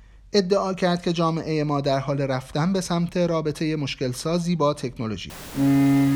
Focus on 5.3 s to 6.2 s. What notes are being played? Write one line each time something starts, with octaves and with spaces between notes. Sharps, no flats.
C#3